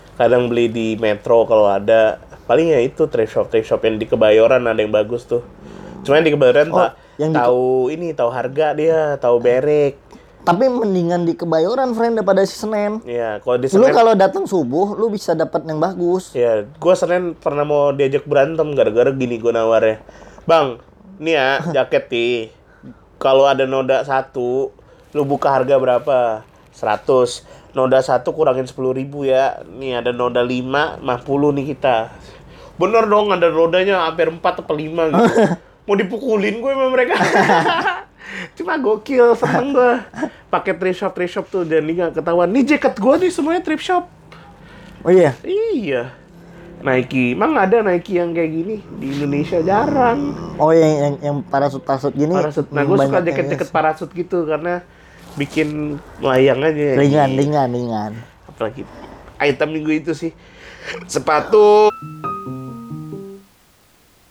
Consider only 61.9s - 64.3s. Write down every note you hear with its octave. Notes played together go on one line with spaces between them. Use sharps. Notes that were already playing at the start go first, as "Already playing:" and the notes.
Already playing: E6
D#3
G3 D#6
C3
A#3
D#3
G3